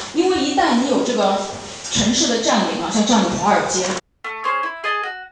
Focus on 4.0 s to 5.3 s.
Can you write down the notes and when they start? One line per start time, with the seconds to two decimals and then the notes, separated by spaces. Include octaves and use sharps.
4.24 A3
4.44 C#4 G#4 C5
4.63 E4
4.84 G#4 D#5 A5
5.03 F#4